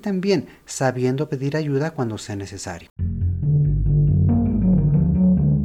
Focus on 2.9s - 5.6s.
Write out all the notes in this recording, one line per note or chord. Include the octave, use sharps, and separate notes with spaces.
F1
F1
D3
G#1
D3
F#2
G#1 A#3
G#3
G#1
F#3
D3
D#3
D2 F3
D2 F#3
D3 G#3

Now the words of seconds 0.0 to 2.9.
también sabiendo pedir ayuda cuando sea necesario.